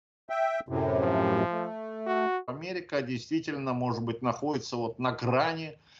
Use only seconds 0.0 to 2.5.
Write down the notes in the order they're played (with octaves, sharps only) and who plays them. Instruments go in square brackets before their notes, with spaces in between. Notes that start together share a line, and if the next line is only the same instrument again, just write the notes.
[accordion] E5 G5
F#2 A2 C3
[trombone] F3
[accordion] A3
[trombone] F#4